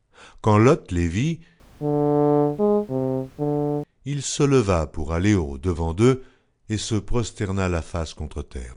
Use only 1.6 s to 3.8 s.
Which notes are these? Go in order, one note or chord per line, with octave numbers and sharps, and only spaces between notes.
D3
G#3
C3
D3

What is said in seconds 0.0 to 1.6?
Quand Lot les vit,